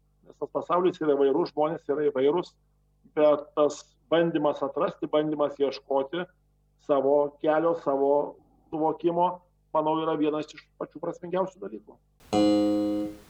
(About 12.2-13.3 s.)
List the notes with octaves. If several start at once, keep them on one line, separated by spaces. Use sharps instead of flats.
G#2